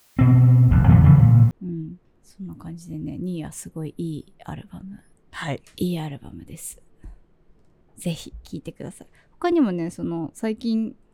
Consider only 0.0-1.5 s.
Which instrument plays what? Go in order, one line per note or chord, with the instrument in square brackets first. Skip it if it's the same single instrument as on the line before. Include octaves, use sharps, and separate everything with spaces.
[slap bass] B2 C4
F1 A#1 D#2
F2 A#2 D#3 E3
C#3 E3 F3 G3
A#2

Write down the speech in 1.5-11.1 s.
うん。そんな感じでね、ニーヤすごいいいアルバム、はい。いいアルバムです。ぜひ聴いてください。他にもね、その最近